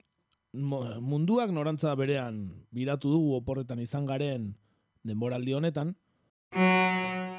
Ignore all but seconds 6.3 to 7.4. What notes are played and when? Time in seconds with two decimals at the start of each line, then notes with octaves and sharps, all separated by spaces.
6.54 F#3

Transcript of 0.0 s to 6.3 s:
Munduak norantza berean biratu dugu oporretan izan garen denboraldi honetan,